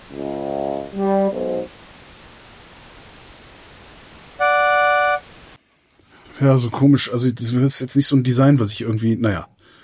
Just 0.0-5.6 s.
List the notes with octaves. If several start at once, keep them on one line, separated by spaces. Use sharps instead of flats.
C#2
G3
B1 G#2 C5
D5 F#5